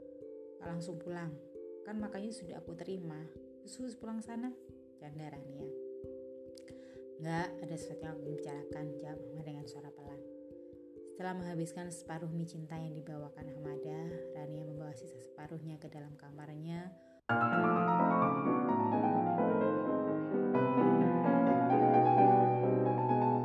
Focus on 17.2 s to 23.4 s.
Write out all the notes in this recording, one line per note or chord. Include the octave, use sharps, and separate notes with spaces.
A#2 F6
E6
F3 A3 E6
D6
F3 D#6
A#5
A3 C4 D#4 B5
C#6
C#3 D6
F#3 B3 D4 C#6
A2 A#5
A5
E3 G#3 B3 D#4 G#5
G5
F3
F5
A3 C4 D#4 B4
A#4
D#3 C5
G#3 C4 D#4
D#3
G3 B3
C3 B4
E3 G3 B3
F3
A#3 C#4
B2 F5
G#3 B3 D#4 G5
B2 G5
G#5
G3 B3 D4 G5
B2
G3 C4 D#4
B2 G#5
A5
G#3 B3 G#5
A5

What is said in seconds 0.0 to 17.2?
Gak langsung pulang? Kan makanya sudah aku terima. Sus pulang sana, canda Rania. Enggak, ada sesuatu yang aku bicarakan, jawab Ahmad dengan suara pelan. Setelah menghabiskan separuh mie cinta yang dibawakan Ahmada, Rania membawa sisa separuhnya ke dalam kamarnya